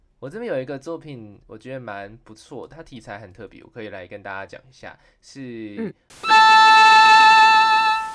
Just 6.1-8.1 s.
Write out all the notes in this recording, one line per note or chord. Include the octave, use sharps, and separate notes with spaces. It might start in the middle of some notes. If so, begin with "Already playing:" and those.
A5 E6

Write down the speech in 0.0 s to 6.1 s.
我这边有一个作品，我觉得蛮不错，它题材很特别，我可以来跟大家讲一下，是、嗯